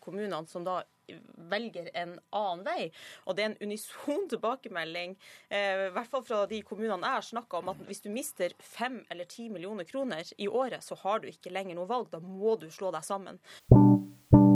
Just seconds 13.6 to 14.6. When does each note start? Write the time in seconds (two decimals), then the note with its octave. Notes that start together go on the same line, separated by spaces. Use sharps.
13.71 B2 G3 D4
14.32 B2 G3 D4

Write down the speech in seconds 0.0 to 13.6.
kommunene som da velger en annen vei. Og det er en unison tilbakemelding, eh, i hvert fall fra de kommunene jeg har snakka om, at hvis du mister fem eller ti millioner kroner i året, så har du ikke lenger noe valg. Da må du slå deg sammen.